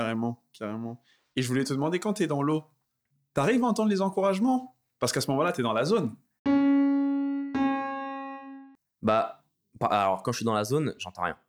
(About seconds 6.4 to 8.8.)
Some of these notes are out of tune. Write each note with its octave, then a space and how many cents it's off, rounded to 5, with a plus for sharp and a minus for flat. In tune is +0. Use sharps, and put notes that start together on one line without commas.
C#4 +10
C#4 -35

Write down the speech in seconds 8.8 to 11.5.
Bah, bah, alors quand je suis dans la zone, j'entends rien.